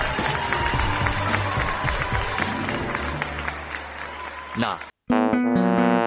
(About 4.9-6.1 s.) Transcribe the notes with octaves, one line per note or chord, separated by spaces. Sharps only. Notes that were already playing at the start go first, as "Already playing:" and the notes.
A2 B3
B3
A#2
F#3
B3